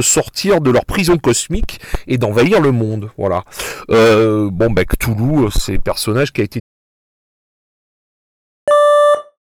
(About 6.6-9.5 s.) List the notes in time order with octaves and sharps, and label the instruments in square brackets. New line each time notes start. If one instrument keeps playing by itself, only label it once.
[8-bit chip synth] D5 D6